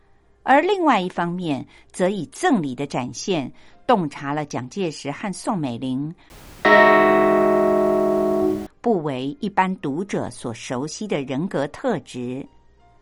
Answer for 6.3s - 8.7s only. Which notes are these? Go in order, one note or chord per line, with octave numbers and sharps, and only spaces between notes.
G#3 D#4 F#4 E5 A#6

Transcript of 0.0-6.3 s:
而另外一方面，则以赠礼的展现，洞察了蒋介石和宋美龄